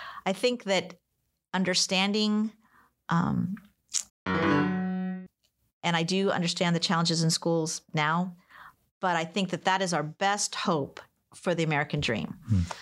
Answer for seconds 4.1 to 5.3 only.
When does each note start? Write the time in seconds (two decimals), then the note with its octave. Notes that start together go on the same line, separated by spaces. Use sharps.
4.26 F#2
4.34 E3
4.42 G2
4.50 D3
4.58 F#3